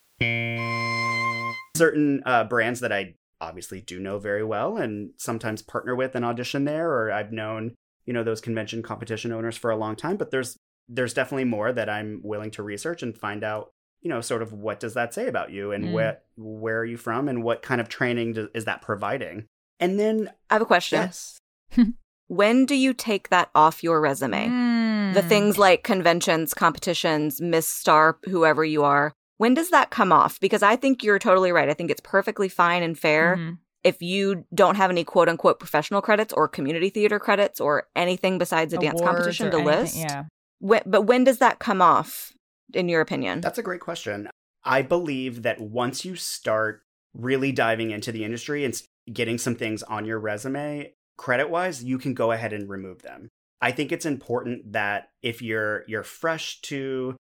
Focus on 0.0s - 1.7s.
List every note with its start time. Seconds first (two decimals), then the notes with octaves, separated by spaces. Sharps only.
0.21 A#2
0.60 C6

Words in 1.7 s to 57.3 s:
certain uh, brands that I obviously do know very well and sometimes partner with and audition there or I've known, you know, those convention competition owners for a long time, but there's there's definitely more that I'm willing to research and find out you know, sort of what does that say about you and mm. where where are you from and what kind of training do, is that providing? And then I have a question. Yes. when do you take that off your resume? Mm. The things like conventions, competitions, Miss Star, whoever you are. When does that come off? Because I think you're totally right. I think it's perfectly fine and fair mm-hmm. if you don't have any quote unquote professional credits or community theater credits or anything besides a Awards dance competition to anything, list. Yeah. When, but when does that come off? in your opinion? That's a great question. I believe that once you start really diving into the industry and getting some things on your resume, credit wise, you can go ahead and remove them. I think it's important that if you're you're fresh to